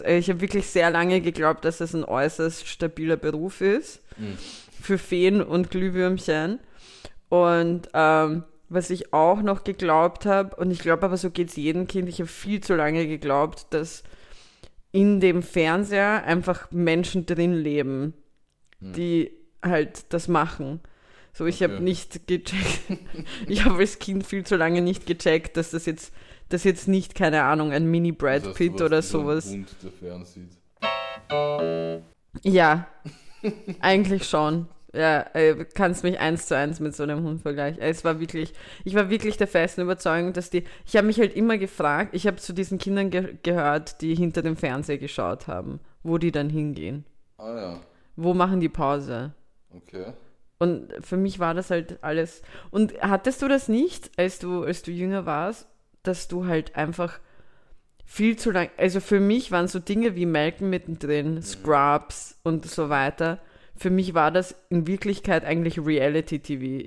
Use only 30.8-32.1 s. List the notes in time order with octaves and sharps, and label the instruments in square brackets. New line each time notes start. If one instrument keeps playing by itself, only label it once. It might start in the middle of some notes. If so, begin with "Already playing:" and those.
[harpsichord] C5 C#5 E5 G5 A#5 C#6
D3 F#5
E2